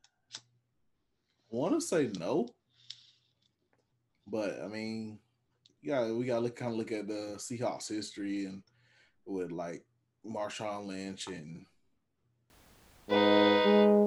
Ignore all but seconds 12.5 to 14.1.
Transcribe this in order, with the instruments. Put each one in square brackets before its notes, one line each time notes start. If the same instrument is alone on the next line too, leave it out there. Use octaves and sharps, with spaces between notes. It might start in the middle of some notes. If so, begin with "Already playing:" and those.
[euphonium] G#2 [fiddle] D#4 B4
[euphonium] G#3